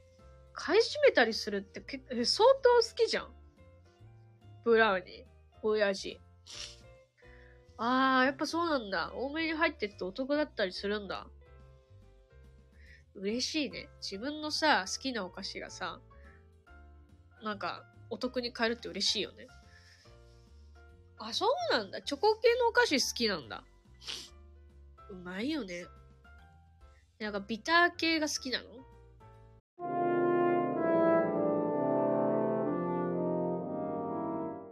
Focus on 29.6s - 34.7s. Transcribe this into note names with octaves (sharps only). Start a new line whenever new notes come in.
D2 C3 D#3 F4
A#1 A2 E3 G3 E4
D4
D2 C3 E3 A3
F2 C3 F3 A#3 D4
D#4
G#1 F#2 D#3 G3 A#3 D#4
E4